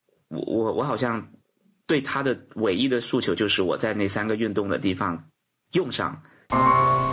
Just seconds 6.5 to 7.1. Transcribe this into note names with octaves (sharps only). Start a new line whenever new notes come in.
C3 C6
C#6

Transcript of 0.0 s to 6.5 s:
我我我好像对他的唯一的诉求就是我在那三个运动的地方用上，